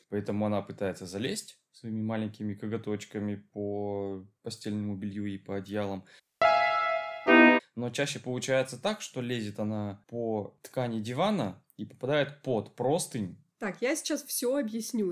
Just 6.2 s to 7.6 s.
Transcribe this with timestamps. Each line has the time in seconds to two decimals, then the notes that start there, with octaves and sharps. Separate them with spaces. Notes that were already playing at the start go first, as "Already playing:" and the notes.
6.42 E5 F5 G#5
7.28 B3 D#4 E4 G4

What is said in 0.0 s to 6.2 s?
Поэтому она пытается залезть своими маленькими коготочками по постельному белью и по одеялам.